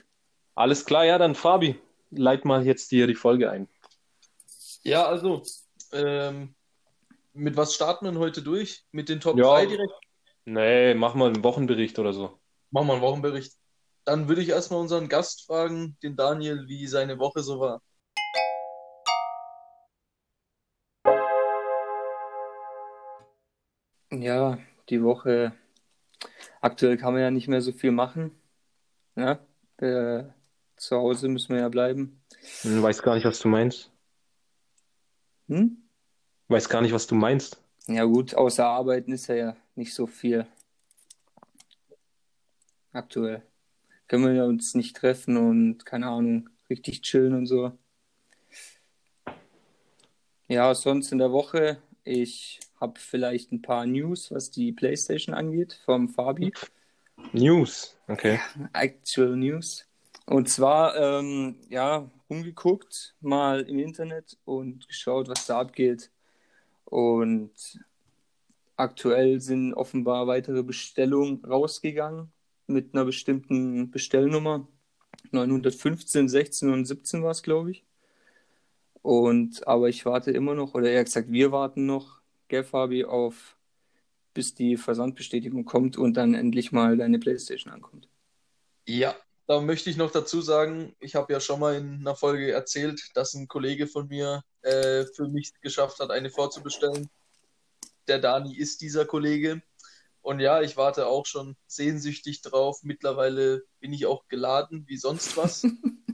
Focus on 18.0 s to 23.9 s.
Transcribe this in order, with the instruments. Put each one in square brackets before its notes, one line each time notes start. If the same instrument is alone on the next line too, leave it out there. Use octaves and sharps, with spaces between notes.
[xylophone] G#5 C7 F#7
C5 E5 F#5 G#5
F5 F#5 A#5 D6 D#6
[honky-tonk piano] G#4 C5 E5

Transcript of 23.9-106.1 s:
Ja, die Woche, aktuell kann man ja nicht mehr so viel machen. Ja, äh, zu Hause müssen wir ja bleiben. Hm, Weiß gar nicht, was du meinst. Hm? Weiß gar nicht, was du meinst. Ja gut, außer Arbeiten ist ja nicht so viel aktuell. Können wir uns nicht treffen und keine Ahnung, richtig chillen und so. Ja, sonst in der Woche, ich habe vielleicht ein paar News, was die PlayStation angeht, vom Fabi. News. Okay. Actual News. Und zwar, ähm, ja, umgeguckt, mal im Internet und geschaut, was da abgeht. Und aktuell sind offenbar weitere Bestellungen rausgegangen mit einer bestimmten Bestellnummer. 915, 16 und 17 war es, glaube ich. Und, aber ich warte immer noch, oder eher gesagt, wir warten noch, gell, Fabi, auf, bis die Versandbestätigung kommt und dann endlich mal deine PlayStation ankommt. Ja, da möchte ich noch dazu sagen, ich habe ja schon mal in einer Folge erzählt, dass ein Kollege von mir äh, für mich geschafft hat, eine vorzubestellen. Der Dani ist dieser Kollege. Und ja, ich warte auch schon sehnsüchtig drauf. Mittlerweile bin ich auch geladen wie sonst was.